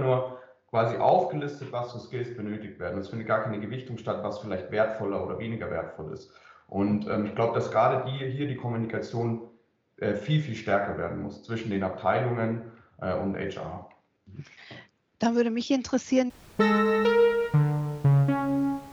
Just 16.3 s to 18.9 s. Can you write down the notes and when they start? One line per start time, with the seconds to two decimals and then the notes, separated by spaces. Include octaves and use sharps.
16.59 G#3 A4 E6 A#6
17.05 A#4
17.54 D3
18.04 C#3
18.28 C#4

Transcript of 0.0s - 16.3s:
nur quasi aufgelistet, was für Skills benötigt werden. Es findet gar keine Gewichtung statt, was vielleicht wertvoller oder weniger wertvoll ist. Und ähm, ich glaube, dass gerade die, hier die Kommunikation äh, viel, viel stärker werden muss zwischen den Abteilungen äh, und HR. Dann würde mich interessieren,